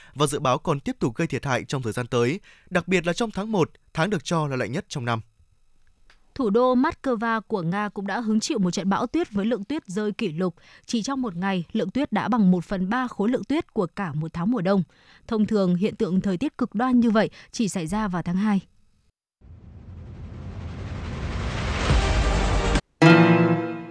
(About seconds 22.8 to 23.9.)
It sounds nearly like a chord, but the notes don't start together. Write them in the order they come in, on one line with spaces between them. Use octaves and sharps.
E3 F3 A#2